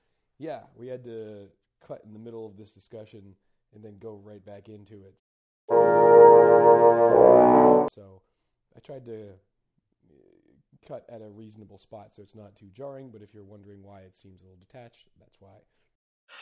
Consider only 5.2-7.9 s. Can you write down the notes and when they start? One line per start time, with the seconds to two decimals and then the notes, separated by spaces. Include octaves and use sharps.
5.71 G#1 A#2 G#4 A#4
7.09 B1
7.53 D3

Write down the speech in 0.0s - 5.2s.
yeah, we had to cut in the middle of this discussion and then go right back into it.